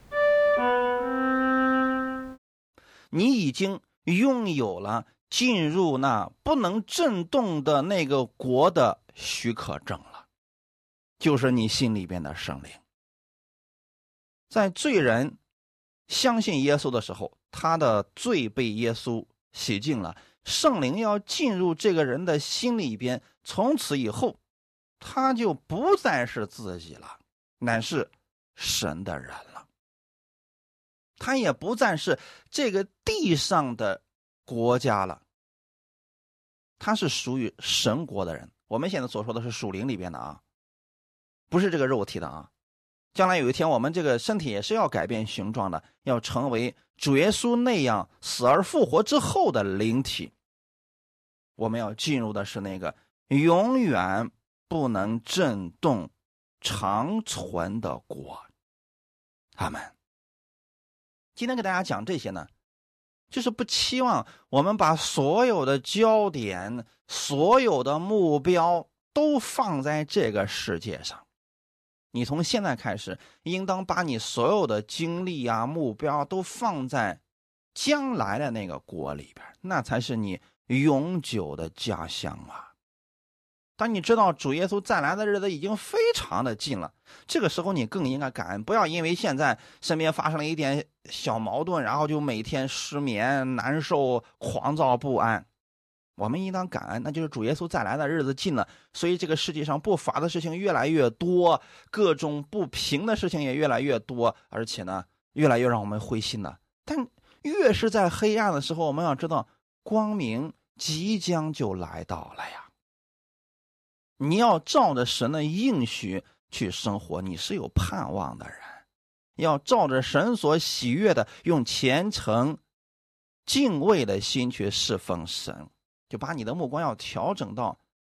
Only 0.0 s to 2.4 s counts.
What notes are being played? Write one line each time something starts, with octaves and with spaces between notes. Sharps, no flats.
D5
B3
C4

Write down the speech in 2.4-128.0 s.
你已经拥有了进入那不能震动的那个国的许可证了，就是你心里边的圣灵。在罪人相信耶稣的时候，他的罪被耶稣洗净了，圣灵要进入这个人的心里边，从此以后，他就不再是自己了，乃是。神的人了，他也不再是这个地上的国家了，他是属于神国的人。我们现在所说的是属灵里边的啊，不是这个肉体的啊。将来有一天，我们这个身体也是要改变形状的，要成为主耶稣那样死而复活之后的灵体。我们要进入的是那个永远不能震动、长存的国。他们今天给大家讲这些呢，就是不期望我们把所有的焦点、所有的目标都放在这个世界上。你从现在开始，应当把你所有的精力啊、目标都放在将来的那个国里边，那才是你永久的家乡啊。当你知道主耶稣再来的日子已经非常的近了，这个时候你更应该感恩，不要因为现在身边发生了一点小矛盾，然后就每天失眠、难受、狂躁不安。我们应当感恩，那就是主耶稣再来的日子近了，所以这个世界上不法的事情越来越多，各种不平的事情也越来越多，而且呢，越来越让我们灰心了。但越是在黑暗的时候，我们要知道，光明即将就来到了呀。你要照着神的应许去生活，你是有盼望的人。要照着神所喜悦的，用虔诚、敬畏的心去侍奉神，就把你的目光要调整到